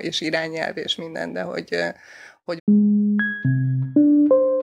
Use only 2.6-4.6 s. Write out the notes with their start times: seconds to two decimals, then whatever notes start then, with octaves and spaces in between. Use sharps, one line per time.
2.68 G#3
3.19 G#6
3.45 C3
3.96 D4
4.31 C5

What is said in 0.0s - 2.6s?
és irányelv, és minden, de hogy, hogy